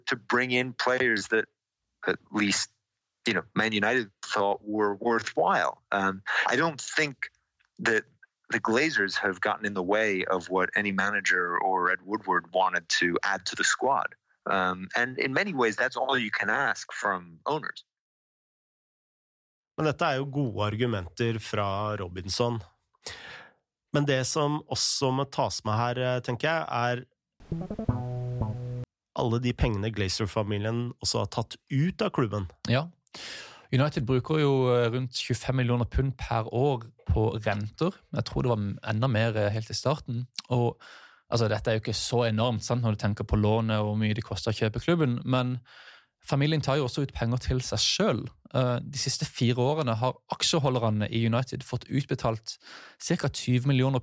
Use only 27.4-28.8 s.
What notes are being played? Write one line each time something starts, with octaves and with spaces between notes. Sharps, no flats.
E3
F#3
G#3
A3
G#2 B2 B3
G#2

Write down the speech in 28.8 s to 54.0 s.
alle de pengene Glazer-familien også har tatt ut av klubben. Ja. United bruker jo eh, rundt 25 millioner pund per år på renter. Jeg tror det var enda mer eh, helt i starten. Og altså, Dette er jo ikke så enormt sant, når du tenker på lånet og hvor mye det koster å kjøpe klubben, men familien tar jo også ut penger til seg sjøl. De siste fire årene har aksjeholderne i United fått utbetalt ca. 20 millioner